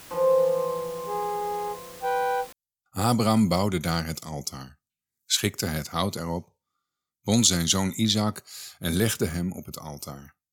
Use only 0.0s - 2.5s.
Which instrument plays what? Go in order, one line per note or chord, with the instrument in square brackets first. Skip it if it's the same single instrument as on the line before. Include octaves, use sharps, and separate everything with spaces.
[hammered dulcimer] E3 F3
[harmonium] G#4
B4 G5